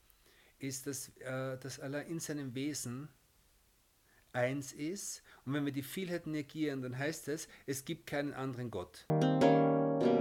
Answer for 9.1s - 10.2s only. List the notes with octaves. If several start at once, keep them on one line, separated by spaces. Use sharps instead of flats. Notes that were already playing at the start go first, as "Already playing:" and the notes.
Already playing: D#3 G3 A#3
C4
D#3 G3 A#3 C#4
B2 G3 A#3